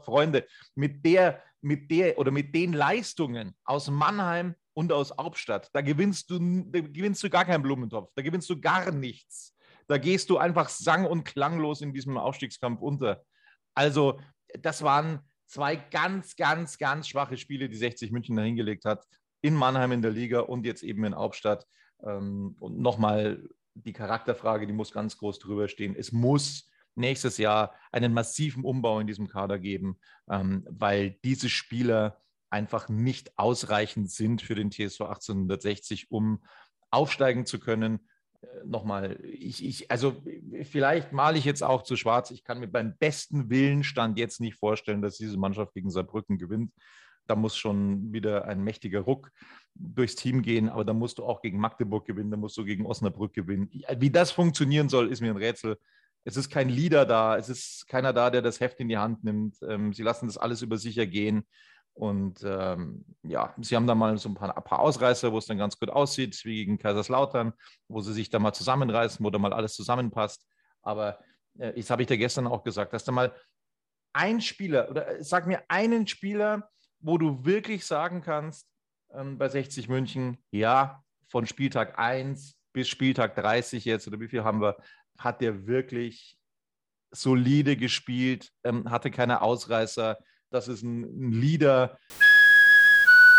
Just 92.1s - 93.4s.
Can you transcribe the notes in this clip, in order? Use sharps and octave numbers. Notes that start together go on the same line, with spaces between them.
G#6
F#6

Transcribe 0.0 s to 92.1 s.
Freunde, mit der, mit der oder mit den Leistungen aus Mannheim und aus Hauptstadt, da gewinnst du, da gewinnst du gar keinen Blumentopf, da gewinnst du gar nichts. Da gehst du einfach sang- und klanglos in diesem Aufstiegskampf unter. Also, das waren zwei ganz, ganz, ganz schwache Spiele, die 60 München da hingelegt hat. In Mannheim in der Liga und jetzt eben in Hauptstadt. Ähm, und nochmal die Charakterfrage, die muss ganz groß drüber stehen. Es muss nächstes Jahr einen massiven Umbau in diesem Kader geben, ähm, weil diese Spieler einfach nicht ausreichend sind für den TSV 1860, um aufsteigen zu können nochmal, ich, ich, also vielleicht male ich jetzt auch zu schwarz. Ich kann mir beim besten Willenstand jetzt nicht vorstellen, dass diese Mannschaft gegen Saarbrücken gewinnt. Da muss schon wieder ein mächtiger Ruck durchs Team gehen, aber da musst du auch gegen Magdeburg gewinnen, da musst du gegen Osnabrück gewinnen. Wie das funktionieren soll, ist mir ein Rätsel. Es ist kein Leader da, es ist keiner da, der das Heft in die Hand nimmt. Ähm, sie lassen das alles über sich ergehen. Und ähm, ja, sie haben da mal so ein paar, ein paar, Ausreißer, wo es dann ganz gut aussieht, wie gegen Kaiserslautern, wo sie sich da mal zusammenreißen, wo da mal alles zusammenpasst. Aber äh, das habe ich dir gestern auch gesagt, dass da mal ein Spieler oder äh, sag mir einen Spieler, wo du wirklich sagen kannst, ähm, bei 60 München, ja, von Spieltag 1 bis Spieltag 30 jetzt, oder wie viel haben wir, hat der wirklich solide gespielt, ähm, hatte keine Ausreißer das ist ein, ein Leader.